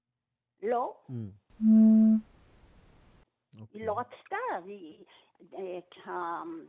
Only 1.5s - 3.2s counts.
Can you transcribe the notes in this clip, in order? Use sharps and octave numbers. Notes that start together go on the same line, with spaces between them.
A3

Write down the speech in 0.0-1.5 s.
לא, Mm,